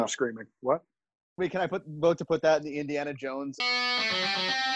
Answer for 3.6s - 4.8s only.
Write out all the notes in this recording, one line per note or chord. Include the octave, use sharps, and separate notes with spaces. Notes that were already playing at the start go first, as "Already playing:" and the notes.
Already playing: B3
A3
F#3
G3
F#3
C4